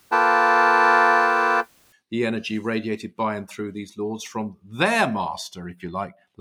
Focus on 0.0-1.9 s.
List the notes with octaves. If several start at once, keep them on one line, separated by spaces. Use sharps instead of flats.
A#3 F4 A4 B4 G5 A5